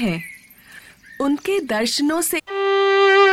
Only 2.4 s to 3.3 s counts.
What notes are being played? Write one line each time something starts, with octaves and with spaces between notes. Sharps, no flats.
G4